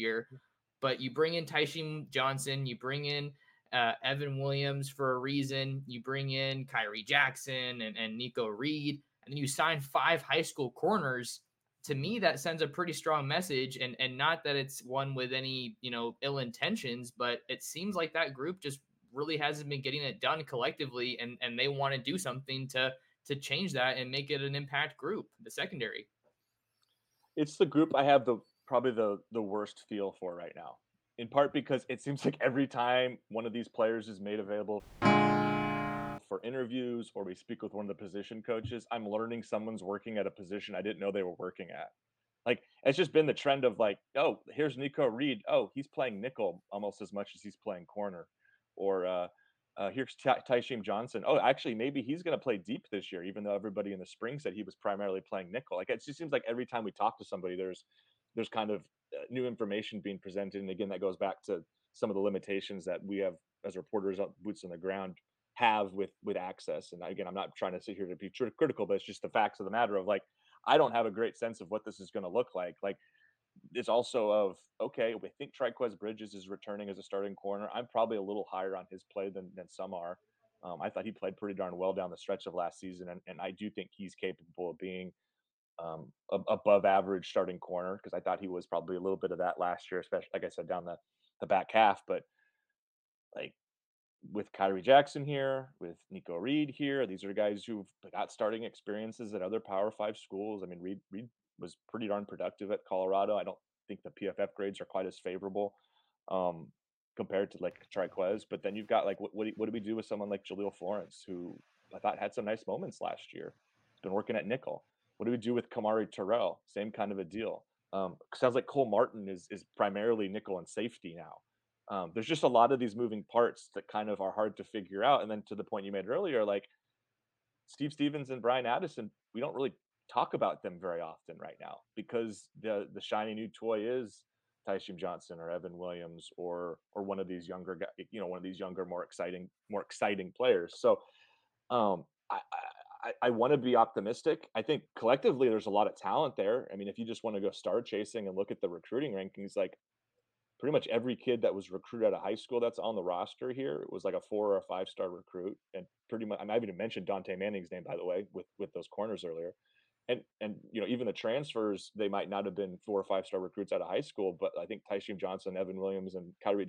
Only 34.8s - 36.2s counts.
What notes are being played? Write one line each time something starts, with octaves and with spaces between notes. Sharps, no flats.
A#2 D3 G#3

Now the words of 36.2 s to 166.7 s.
for interviews or we speak with one of the position coaches, I'm learning someone's working at a position I didn't know they were working at. Like it's just been the trend of like, oh, here's Nikko Reed. Oh, he's playing nickel almost as much as he's playing corner. Or uh, uh, here's Ty- Tysheem Johnson. Oh, actually, maybe he's going to play deep this year, even though everybody in the spring said he was primarily playing nickel. Like it just seems like every time we talk to somebody, there's there's kind of uh, new information being presented, and again, that goes back to some of the limitations that we have as reporters boots on the ground have with with access. And again, I'm not trying to sit here to be critical, but it's just the facts of the matter of like I don't have a great sense of what this is going to look like. Like it's also of okay, we think Trikweze Bridges is returning as a starting corner. I'm probably a little higher on his play than than some are. Um, I thought he played pretty darn well down the stretch of last season, and, and I do think he's capable of being um, above average starting corner because I thought he was probably a little bit of that last year, especially like I said down the the back half. But like with Khyree Jackson here, with Nikko Reed here, these are guys who've got starting experiences at other Power Five schools. I mean, Reed Reed was pretty darn productive at Colorado. I don't think the PFF grades are quite as favorable um, compared to like Trikweze. But then you've got like what what do, what do we do with someone like Jahlil Florence, who I thought had some nice moments last year. He's been working at nickel. What do we do with Khamari Terrell? Same kind of a deal. Um, sounds like Cole Martin is is primarily nickel and safety now. Um, there's just a lot of these moving parts that kind of are hard to figure out. And then to the point you made earlier, like Steve Stevens and Bryan Addison, we don't really talk about them very often right now because the the shiny new toy is Tysheem Johnson or Evan Williams or or one of these younger guys, you know, one of these younger, more exciting, more exciting players. So um, I, I, I want to be optimistic. I think collectively there's a lot of talent there. I mean, if you just want to go star chasing and look at the recruiting rankings, like pretty much every kid that was recruited out of high school that's on the roster here was like a four or a five star recruit. And pretty much, I might even mentioned Dante Manning's name, by the way, with with those corners earlier. And and you know, even the transfers, they might not have been four or five star recruits out of high school, but I think Tysheem Johnson, Evan Williams, and Khyree